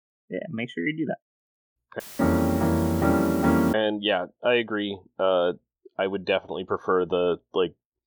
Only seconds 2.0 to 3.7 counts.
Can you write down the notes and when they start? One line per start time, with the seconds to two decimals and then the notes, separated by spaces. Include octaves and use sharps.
2.19 F2 E3 G3 A#3 C#4
2.60 F2 E3 G3 A#3 C#4
3.02 F2 E3 G3 A#3 C#4
3.43 F2 E3 G3 A#3 C#4